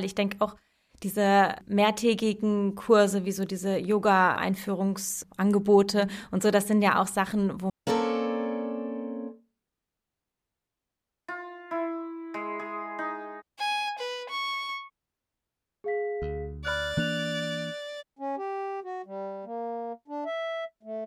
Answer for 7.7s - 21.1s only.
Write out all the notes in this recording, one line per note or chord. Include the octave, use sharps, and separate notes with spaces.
A#3 C4 C#4 A4 D5
F4
E4
G#3
G#4
D#4
G#5
B4
C#6
G#4 F5 B6
D2
D5 B5 F6 F#6
E3 A#3 D4 F#6 F7
C#4
G4
F#4
G3
A#3
D4
E5
A3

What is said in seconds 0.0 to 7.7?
Ich denke auch, diese mehrtägigen Kurse, wie so diese Yoga-Einführungsangebote und so, das sind ja auch Sachen, wo